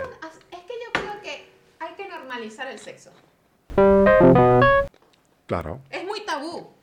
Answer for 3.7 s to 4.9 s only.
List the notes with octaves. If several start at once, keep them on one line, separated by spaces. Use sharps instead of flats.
G3
C5 D#5
C3 F3
B2 B3
C#5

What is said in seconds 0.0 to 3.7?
es que yo creo que hay que normalizar el sexo.